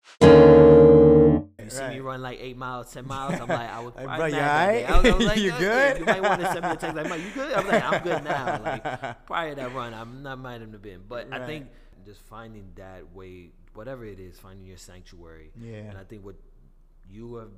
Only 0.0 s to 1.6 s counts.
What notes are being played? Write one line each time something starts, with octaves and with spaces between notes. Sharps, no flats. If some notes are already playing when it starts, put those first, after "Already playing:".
D#2 D3 C#4 A#4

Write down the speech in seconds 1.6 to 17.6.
if you see me run like eight miles, ten miles, I'm like, I would. Like, bro, you alright? I was, I was like, You "Uh, good?" You might want to send me a text like, "Mike, you good?" I'm like, I'm good now. Like prior to that run, I'm not might have been, but I Right. Just finding that way, whatever it is, finding your sanctuary. Yeah. And I think what you have